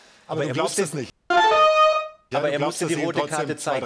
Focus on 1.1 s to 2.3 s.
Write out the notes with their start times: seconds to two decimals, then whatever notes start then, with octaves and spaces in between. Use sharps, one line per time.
1.30 F4
1.37 A5
1.44 A4
1.51 D#5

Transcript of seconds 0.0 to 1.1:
Aber, Aber du er glaubst musste- es nicht.